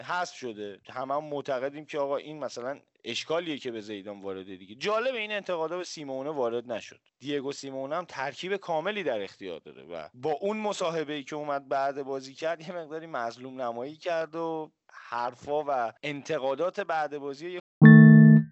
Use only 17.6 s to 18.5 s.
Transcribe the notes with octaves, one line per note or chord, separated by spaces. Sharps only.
D#3 A3 A6